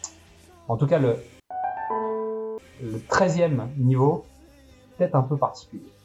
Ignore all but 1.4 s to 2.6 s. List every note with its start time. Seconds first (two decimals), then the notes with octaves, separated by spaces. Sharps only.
1.50 F#5
1.64 G5
1.77 A5
1.90 A3 B5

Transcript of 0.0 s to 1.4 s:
en tout cas le,